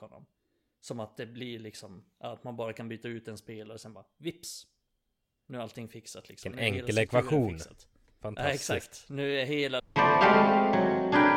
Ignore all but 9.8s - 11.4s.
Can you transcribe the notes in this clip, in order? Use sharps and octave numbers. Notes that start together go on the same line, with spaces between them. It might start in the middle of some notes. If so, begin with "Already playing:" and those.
F3 A3 B3 C5 D5
G#3 A3 C4 F#4 G4 F5
F#3
D4 G#4 A#4 B4 G5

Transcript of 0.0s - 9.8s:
honom. Som att det blir liksom, att man bara kan byta ut en spelare och sen bara vips. Nu är allting fixat liksom. En enkel ekvation. Fixat. Ja, Fantastiskt. exakt. Nu är hela